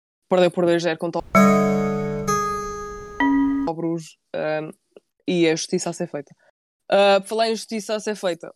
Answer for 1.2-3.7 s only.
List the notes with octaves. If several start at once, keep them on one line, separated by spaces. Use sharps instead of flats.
D3 G3 C#5 D#5
G#4
C#4